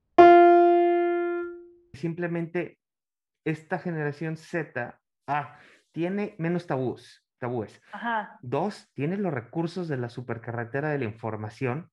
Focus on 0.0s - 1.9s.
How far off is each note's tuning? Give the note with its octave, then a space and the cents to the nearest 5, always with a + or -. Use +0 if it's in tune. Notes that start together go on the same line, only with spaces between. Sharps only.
F4 -10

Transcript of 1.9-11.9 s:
simplemente esta generación Z, ah, tiene menos tabús, tabúes. Ajá. Dos, tiene los recursos de la supercarretera de la información